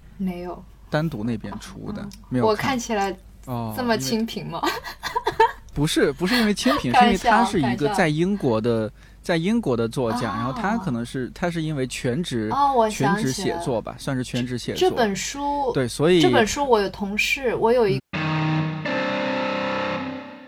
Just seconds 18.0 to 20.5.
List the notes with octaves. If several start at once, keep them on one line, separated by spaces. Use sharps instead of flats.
F#2 D#3
C4 D4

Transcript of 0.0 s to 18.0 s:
没有，单独那边出的，嗯。没有我看。起来哦，这么清贫吗？不是不是因为清贫，是因为他是一个在英国的在英国的作家，哦。然后他可能是他是因为全职、哦，我全职写作吧，算是全职写作。这本书，对，所以这本书我有同事，我有一嗯。